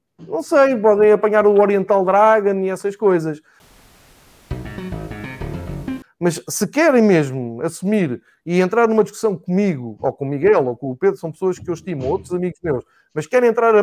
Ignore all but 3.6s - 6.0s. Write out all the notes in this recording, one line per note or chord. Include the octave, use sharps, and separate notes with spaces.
B1
G#2
F#3
G#1
G#2
C3
D1
F2
F#1
C4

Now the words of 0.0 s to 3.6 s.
não sei, podem apanhar o Oriental Dragon e essas coisas.